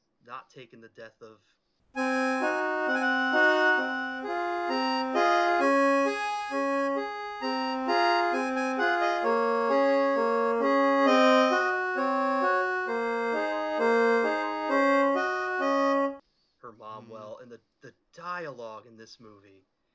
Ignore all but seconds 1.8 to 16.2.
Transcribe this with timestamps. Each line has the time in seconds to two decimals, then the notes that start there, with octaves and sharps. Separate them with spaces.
1.96 C4 G#5
2.42 D#4 F#4
2.87 C4 F#5
2.95 G#5
3.01 F#5
3.32 D#4 F#4
3.78 C4
4.24 F4 G#4
4.69 C4 A#5
5.14 F4 G#4 D#5
5.60 C#4 G#5
6.06 G#4
6.51 C#4
6.96 G#4
7.42 C4 A#5
7.88 F4 G#4 A#5
8.33 C4 G#5
8.56 G#5
8.78 F4 G#4 F#5
9.01 D#5
9.23 A#3 C#5
9.70 C#4 G#4
10.15 A#3
10.60 C#4 G#4
11.06 C4 D#5
11.51 F#4
11.96 C4 C#5
12.42 F#4
12.87 A#3 C5
13.33 D#4 G#4
13.79 A#3 C5
14.24 D#4 G#4
14.69 C#4 C5
15.15 F#4 D#5
15.60 C#4 D#5